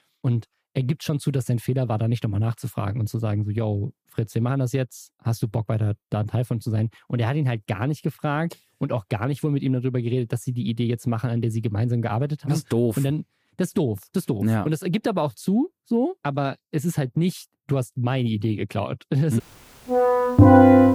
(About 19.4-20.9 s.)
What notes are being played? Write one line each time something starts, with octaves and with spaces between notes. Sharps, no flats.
B3
G2 C4 F4 B4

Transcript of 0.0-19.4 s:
Und er gibt schon zu, dass sein Fehler war, da nicht nochmal nachzufragen und zu sagen, so, yo, Fritz, wir machen das jetzt, hast du Bock weiter da ein Teil von zu sein? Und er hat ihn halt gar nicht gefragt und auch gar nicht wohl mit ihm darüber geredet, dass sie die Idee jetzt machen, an der sie gemeinsam gearbeitet haben. Das ist doof. Und dann, das ist doof, das ist doof. Ja. Und das ergibt aber auch zu, so, aber es ist halt nicht du hast meine Idee geklaut. Es mhm.